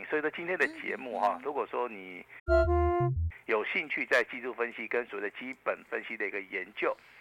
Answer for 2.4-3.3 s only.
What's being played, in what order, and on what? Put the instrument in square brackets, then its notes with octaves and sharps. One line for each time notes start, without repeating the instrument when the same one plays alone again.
[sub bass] C#2 [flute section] F4 E5 F6
[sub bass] D#2 [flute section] F4
[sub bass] C3
E2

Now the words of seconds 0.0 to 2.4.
所以说今天的节目哈，如果说你